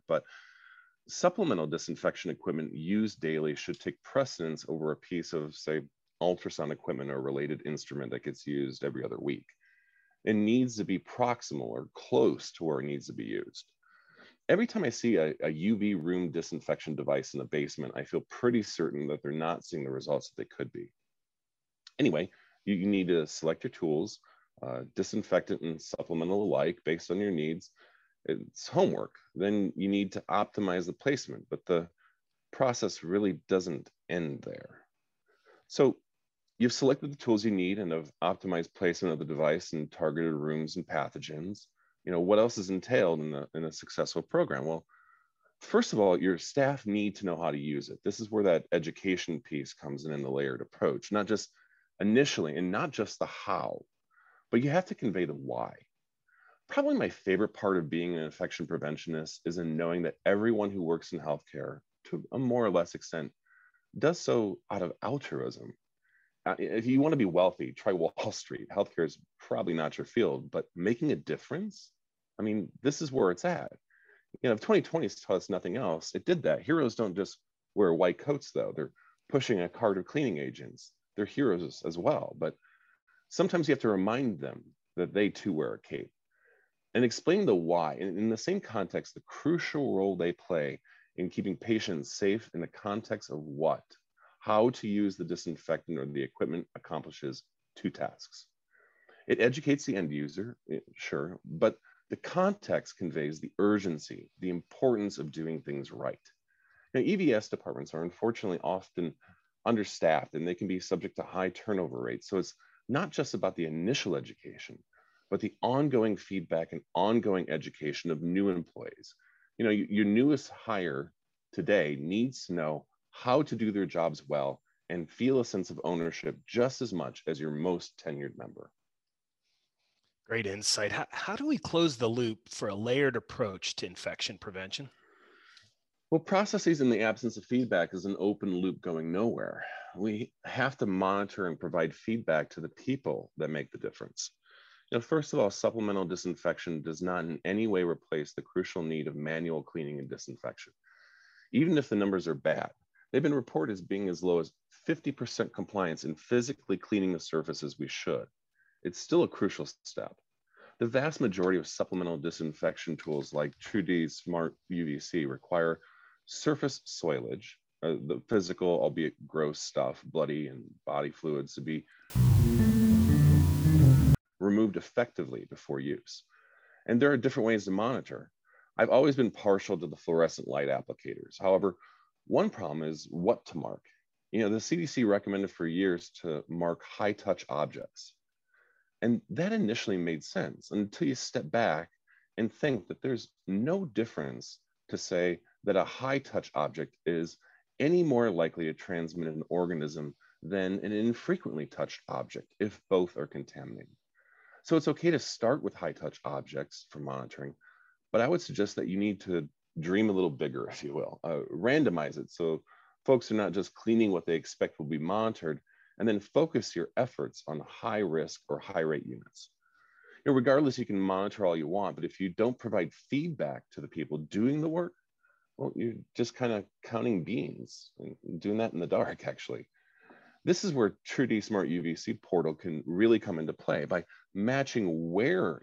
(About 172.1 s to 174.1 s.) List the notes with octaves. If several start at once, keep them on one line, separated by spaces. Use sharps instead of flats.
B1
G1
A#2
A3
F2
D3
F2
D#3
C3
D2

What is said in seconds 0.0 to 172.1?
But supplemental disinfection equipment used daily should take precedence over a piece of, say, ultrasound equipment or related instrument that gets used every other week. It needs to be proximal or close to where it needs to be used. Every time I see a, a UV room disinfection device in the basement, I feel pretty certain that they're not seeing the results that they could be. Anyway, you need to select your tools, uh, disinfectant and supplemental alike based on your needs. It's homework. Then you need to optimize the placement, but the process really doesn't end there. So you've selected the tools you need and have optimized placement of the device in targeted rooms and pathogens. You know, what else is entailed in, the, in a successful program? Well, first of all, your staff need to know how to use it. This is where that education piece comes in in the layered approach, not just initially and not just the how, but you have to convey the why. Probably my favorite part of being an infection preventionist is in knowing that everyone who works in healthcare, to a more or less extent, does so out of altruism. Uh, if you want to be wealthy, try Wall Street. Healthcare is probably not your field, but making a difference, I mean, this is where it's at. You know, if 2020 has taught us nothing else, it did that. Heroes don't just wear white coats, though. They're pushing a cart of cleaning agents. They're heroes as well. But sometimes you have to remind them that they too wear a cape and explain the why. And in the same context, the crucial role they play in keeping patients safe in the context of what? How to use the disinfectant or the equipment accomplishes two tasks. It educates the end user, eh, sure, but the context conveys the urgency, the importance of doing things right. Now, EVS departments are unfortunately often understaffed and they can be subject to high turnover rates. So it's not just about the initial education, but the ongoing feedback and ongoing education of new employees. You know, your newest hire today needs to know how to do their jobs well and feel a sense of ownership just as much as your most tenured member. Great insight. How, how do we close the loop for a layered approach to infection prevention? Well, processes in the absence of feedback is an open loop going nowhere. We have to monitor and provide feedback to the people that make the difference. You know, first of all, supplemental disinfection does not in any way replace the crucial need of manual cleaning and disinfection. Even if the numbers are bad, they've been reported as being as low as 50% compliance in physically cleaning the surfaces we should. It's still a crucial step the vast majority of supplemental disinfection tools like TruD Smart UVC require surface soilage, uh, the physical, albeit gross stuff, bloody and body fluids to be